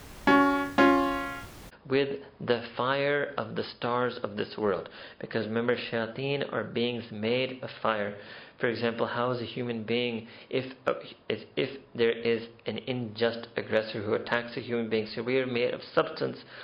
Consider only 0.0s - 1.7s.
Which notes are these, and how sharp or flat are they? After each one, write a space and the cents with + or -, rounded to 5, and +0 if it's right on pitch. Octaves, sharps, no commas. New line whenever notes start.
C#4 +25 F#4 +0
C#4 +0 F4 +10